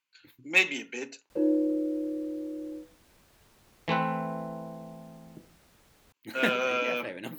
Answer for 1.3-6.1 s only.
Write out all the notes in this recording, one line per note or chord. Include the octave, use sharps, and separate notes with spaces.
D#4 F4 B4 C#5
E3 A3 C4 B4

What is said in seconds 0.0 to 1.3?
Maybe a bit.